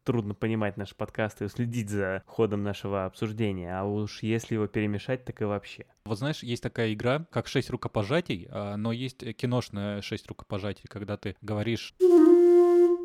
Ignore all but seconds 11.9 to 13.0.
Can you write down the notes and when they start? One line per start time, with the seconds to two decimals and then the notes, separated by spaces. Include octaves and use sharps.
12.01 F#4
12.09 F4
12.18 D#4
12.26 F4